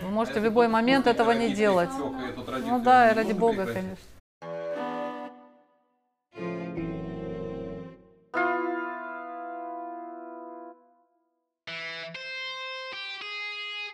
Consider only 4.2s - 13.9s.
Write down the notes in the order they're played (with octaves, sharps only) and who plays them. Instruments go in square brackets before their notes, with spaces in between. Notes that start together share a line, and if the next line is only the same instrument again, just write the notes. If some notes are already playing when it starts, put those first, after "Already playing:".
[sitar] E2
[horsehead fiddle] B3 D4
[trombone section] C#2 A2 [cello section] F3 F4
[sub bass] D#1 [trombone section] F#2 A2 [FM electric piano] E3 [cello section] C4
[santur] B3 E4 F4
[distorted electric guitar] E3
C5
G4
G#4